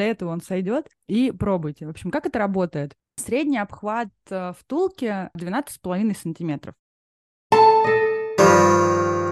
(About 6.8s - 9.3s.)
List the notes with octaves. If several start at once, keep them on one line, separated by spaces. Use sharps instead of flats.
A4 A5
A4 D#5
G2 D#3 F3 G3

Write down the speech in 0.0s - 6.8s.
этого он сойдет, и пробуйте. В общем, как это работает? Средний обхват э, втулки 12,5 сантиметров.